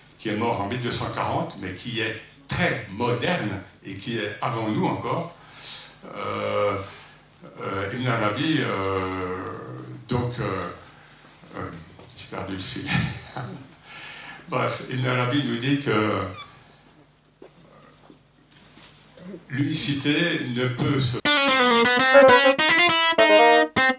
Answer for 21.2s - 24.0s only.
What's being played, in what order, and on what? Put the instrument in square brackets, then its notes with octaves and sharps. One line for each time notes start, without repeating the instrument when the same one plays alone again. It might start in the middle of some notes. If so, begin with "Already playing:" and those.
[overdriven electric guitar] D4
C#4
C4
B3
A#3
B3
C4
[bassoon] C#4
C4
[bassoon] B3 [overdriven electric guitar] C#4
[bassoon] C4
[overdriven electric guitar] D#4
E4
F4
E4
[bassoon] A3 [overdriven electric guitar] D#4
[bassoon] G#3
A#3
[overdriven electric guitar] C4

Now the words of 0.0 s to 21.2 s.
qui est mort en 1240, mais qui est très moderne et qui est avant nous encore. Euh, euh, Ibn Arabi, euh, donc, j'ai perdu le fil. Bref, Ibn Arabi nous dit que l'unicité ne peut